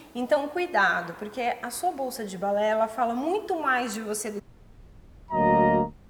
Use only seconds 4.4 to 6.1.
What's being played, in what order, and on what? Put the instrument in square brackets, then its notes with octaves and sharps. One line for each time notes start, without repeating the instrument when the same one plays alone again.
[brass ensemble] D2 F#3 A#3 D#5 A#5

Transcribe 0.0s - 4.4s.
Então cuidado, porque a sua bolsa de balé ela fala muito mais de você do